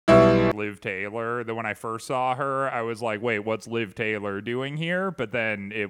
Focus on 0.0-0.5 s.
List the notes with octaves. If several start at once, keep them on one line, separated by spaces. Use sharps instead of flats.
B1 B2 G3 B3 E4 E5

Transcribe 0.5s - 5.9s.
Liv Taylor that when I first saw her, I was like, wait, what's Liv Taylor doing here? But then it